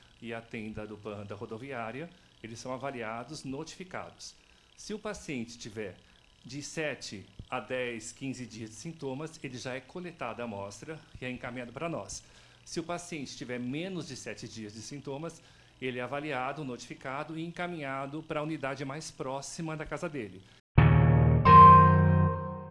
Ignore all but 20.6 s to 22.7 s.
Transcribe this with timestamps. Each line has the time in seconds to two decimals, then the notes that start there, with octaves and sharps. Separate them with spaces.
20.78 D#2 A#2 C#3
21.45 F#2 D#3 A#4 C5 C6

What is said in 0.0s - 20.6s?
e a tenda do PAN da rodoviária, eles são avaliados, notificados. Se o paciente tiver de 7 a 10, 15 dias de sintomas, ele já é coletado a amostra e é encaminhado para nós. Se o paciente tiver menos de sete dias de sintomas, ele é avaliado, notificado e encaminhado para a unidade mais próxima da casa dele.